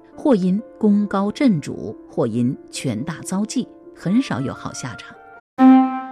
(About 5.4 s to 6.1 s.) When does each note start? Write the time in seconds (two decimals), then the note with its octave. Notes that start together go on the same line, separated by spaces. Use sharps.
5.59 C4